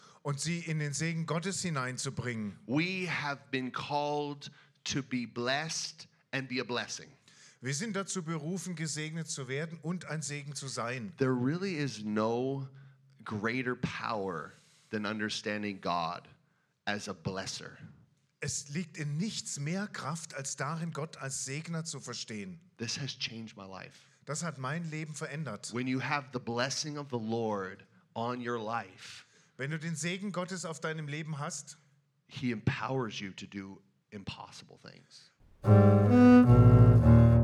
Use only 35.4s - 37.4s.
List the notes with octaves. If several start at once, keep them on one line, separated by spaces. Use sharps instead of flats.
G#2 G3
B3
A1 B2
D#2 A#2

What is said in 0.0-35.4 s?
und sie in den Segen Gottes hineinzubringen. We have been called to be blessed and be a blessing. Wir sind dazu berufen, gesegnet zu werden und ein Segen zu sein. There really is no greater power than understanding God as a blesser. Es liegt in nichts mehr Kraft, als darin, Gott als Segner zu verstehen. This has changed my life. Das hat mein Leben verändert. When you have the blessing of the Lord on your life, Wenn du den Segen Gottes auf deinem Leben hast, He empowers you to do impossible things.